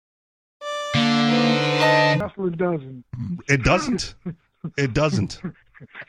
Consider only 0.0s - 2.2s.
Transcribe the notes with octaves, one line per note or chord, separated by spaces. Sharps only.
D5
D3 A#3
D#4 B4 C5
D#5 A5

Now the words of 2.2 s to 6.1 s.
wrestling doesn't. It doesn't. It doesn't.